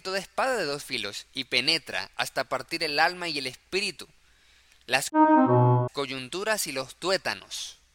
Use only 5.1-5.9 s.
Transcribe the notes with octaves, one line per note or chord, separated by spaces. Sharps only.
D#4
D#4
C4
B2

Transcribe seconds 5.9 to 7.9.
coyunturas y los tuétanos.